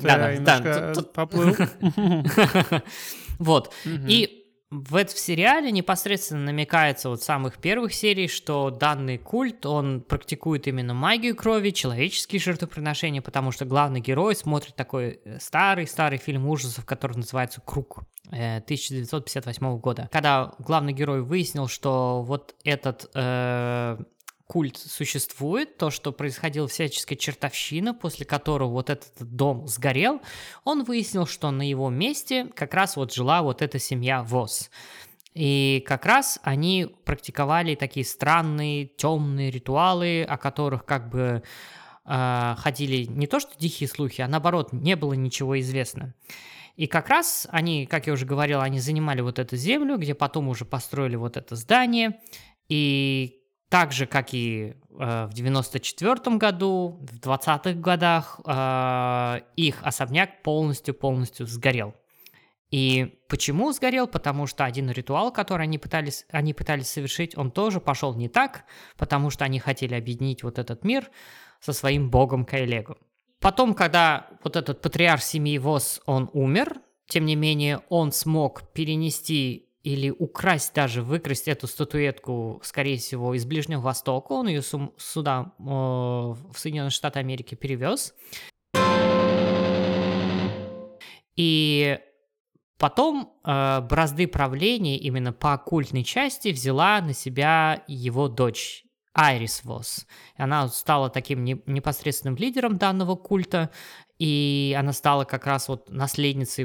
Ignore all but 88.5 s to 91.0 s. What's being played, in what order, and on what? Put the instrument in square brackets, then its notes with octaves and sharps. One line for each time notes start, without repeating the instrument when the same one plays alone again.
[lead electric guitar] G2 F#3 [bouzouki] A3 F4 C5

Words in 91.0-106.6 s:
И потом э, бразды правления именно по оккультной части взяла на себя его дочь Айрис Вос. Она стала таким непосредственным лидером данного культа, и она стала как раз вот наследницей